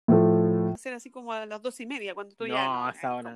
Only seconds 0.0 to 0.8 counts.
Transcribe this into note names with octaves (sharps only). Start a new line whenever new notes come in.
A2 F3 A3